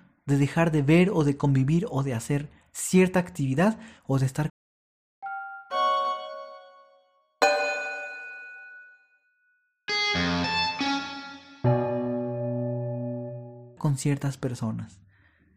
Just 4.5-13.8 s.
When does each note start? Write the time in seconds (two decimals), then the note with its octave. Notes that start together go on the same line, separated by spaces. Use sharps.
5.22 G5 F6
5.71 C#5 D#5 F#5 C#6
7.42 D5 G5 F#6 D#7
9.89 G#4
10.15 F2
10.44 A5
10.81 C#4
11.64 B2 B3 D5 G#5